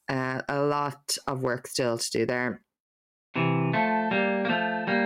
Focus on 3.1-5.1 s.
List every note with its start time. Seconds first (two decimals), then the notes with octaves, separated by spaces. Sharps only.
3.36 C3 E3
3.73 F3 A3
4.11 G3 A#3
4.45 A#3
4.49 F3 A3
4.87 G3 A#3